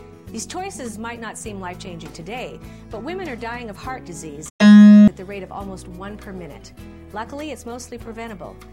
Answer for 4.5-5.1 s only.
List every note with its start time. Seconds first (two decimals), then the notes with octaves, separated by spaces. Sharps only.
4.60 G#3